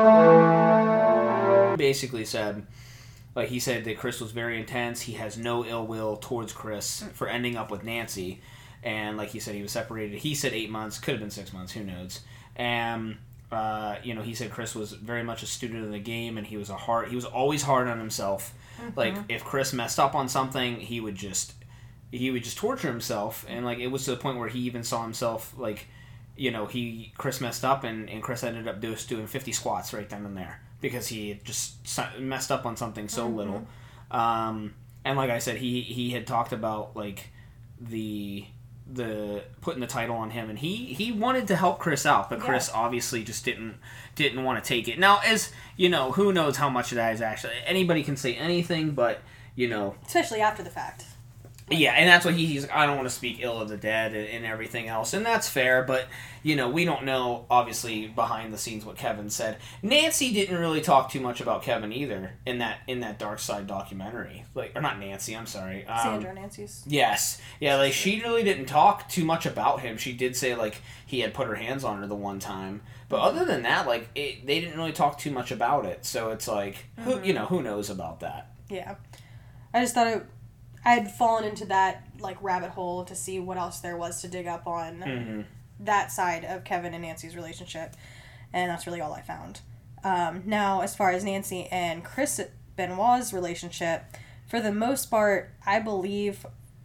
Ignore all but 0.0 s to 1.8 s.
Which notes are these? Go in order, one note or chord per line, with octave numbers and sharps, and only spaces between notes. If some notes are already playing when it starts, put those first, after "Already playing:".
Already playing: A3
E3
A3
A#2
G3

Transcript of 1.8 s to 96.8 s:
basically said, like he said that Chris was very intense. He has no ill will towards Chris for ending up with Nancy, and like he said, he was separated. He said eight months, could have been six months, who knows? And uh, you know, he said Chris was very much a student of the game, and he was a hard. He was always hard on himself. Like if Chris messed up on something, he would just he would just torture himself and like it was to the point where he even saw himself like you know he chris messed up and, and chris ended up just doing 50 squats right then and there because he had just messed up on something so little. Um, and like i said he he had talked about like the the putting the title on him and he he wanted to help chris out but chris obviously just didn't didn't want to take it. Now as you know who knows how much of that is actually anybody can say anything but you know. Especially after the fact yeah, and that's what he, he's. I don't want to speak ill of the dead and, and everything else, and that's fair. But you know, we don't know obviously behind the scenes what Kevin said. Nancy didn't really talk too much about Kevin either in that in that Dark Side documentary. Like, or not Nancy. I'm sorry. Um, sandra nancy's Yes. Yeah, like she really didn't talk too much about him. She did say like he had put her hands on her the one time. But other than that, like it, they didn't really talk too much about it. So it's like who you know, who knows about that. Yeah. I just thought it, I had fallen into that like rabbit hole to see what else there was to dig up on Mhm. that side of Kevin and Nancy's relationship, and that's really all I found. Um, now, as far as Nancy and Chris Benoit's relationship, for the most part, I believe